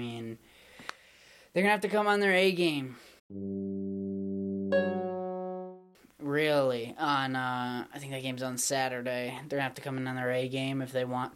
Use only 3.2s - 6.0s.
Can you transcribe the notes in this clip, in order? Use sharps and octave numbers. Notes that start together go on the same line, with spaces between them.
G2
F#3 C#5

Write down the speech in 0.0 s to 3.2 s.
mean, they're gonna have to come on their A game